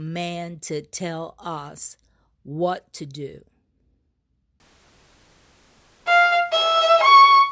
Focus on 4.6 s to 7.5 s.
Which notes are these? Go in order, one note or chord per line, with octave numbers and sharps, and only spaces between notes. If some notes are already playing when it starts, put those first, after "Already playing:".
F5
E5
C#6